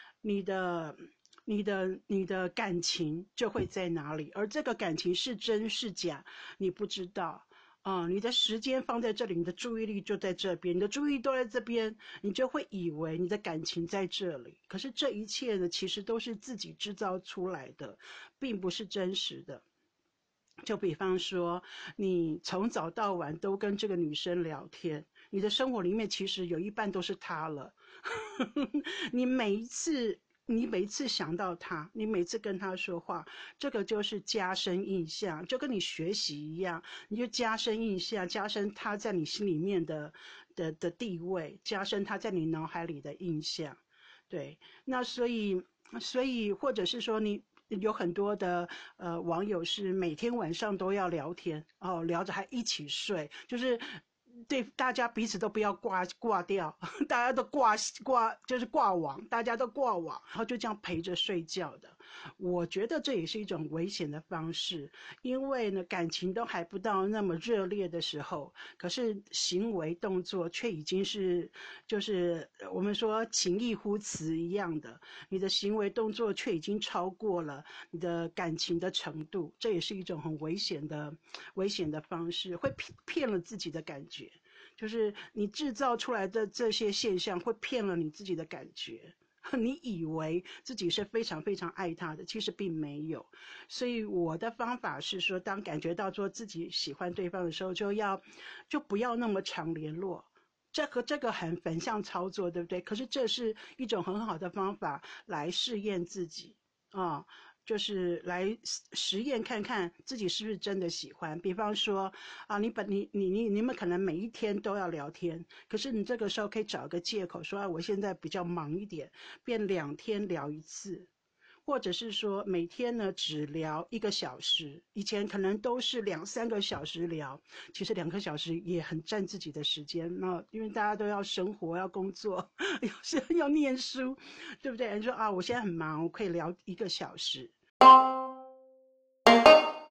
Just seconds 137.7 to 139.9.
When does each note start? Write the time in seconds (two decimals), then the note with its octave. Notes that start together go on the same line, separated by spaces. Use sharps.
137.81 C4
139.27 A#3
139.46 D#4